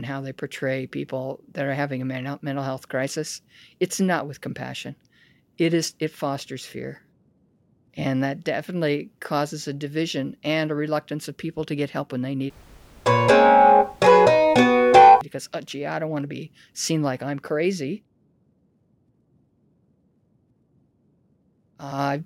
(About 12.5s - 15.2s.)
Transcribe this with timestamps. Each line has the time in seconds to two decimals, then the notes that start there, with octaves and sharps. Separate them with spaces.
13.06 A#2 B4 C#5
13.28 G#3 A#3 C4 C#4
14.02 F#3 G#4 B4
14.27 D#4
14.56 B3 F#4
14.94 A3 F#4 B4 G5